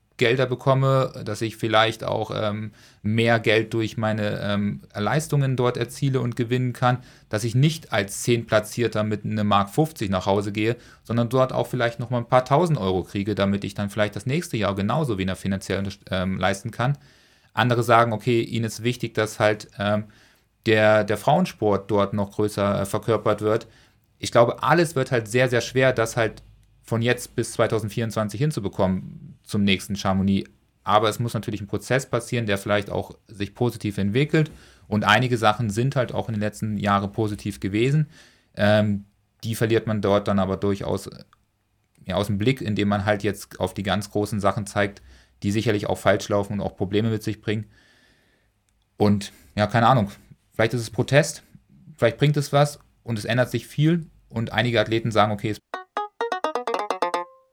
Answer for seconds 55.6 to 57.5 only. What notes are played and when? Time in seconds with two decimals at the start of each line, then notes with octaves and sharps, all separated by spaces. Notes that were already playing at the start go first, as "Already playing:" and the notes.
55.74 F#4
55.97 G#4
56.21 A#4
56.32 F#4
56.44 D#4
56.55 B3
56.67 A#3
56.74 F#3
56.79 G#3
56.90 F#3
57.02 F3
57.14 F3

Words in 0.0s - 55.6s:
Gelder bekomme, dass ich vielleicht auch ähm, mehr Geld durch meine ähm, Leistungen dort erziele und gewinnen kann, dass ich nicht als Zehnplatzierter mit einem Mark 50 nach Hause gehe, sondern dort auch vielleicht noch mal ein paar tausend Euro kriege, damit ich dann vielleicht das nächste Jahr genauso wieder finanziell ähm, leisten kann. Andere sagen, okay, ihnen ist wichtig, dass halt ähm, der, der Frauensport dort noch größer äh, verkörpert wird. Ich glaube, alles wird halt sehr, sehr schwer, das halt von jetzt bis 2024 hinzubekommen zum nächsten Chamonix. Aber es muss natürlich ein Prozess passieren, der vielleicht auch sich positiv entwickelt. Und einige Sachen sind halt auch in den letzten Jahren positiv gewesen. Ähm, die verliert man dort dann aber durchaus ja, aus dem Blick, indem man halt jetzt auf die ganz großen Sachen zeigt, die sicherlich auch falsch laufen und auch Probleme mit sich bringen. Und ja, keine Ahnung, vielleicht ist es Protest, vielleicht bringt es was und es ändert sich viel und einige Athleten sagen, okay, es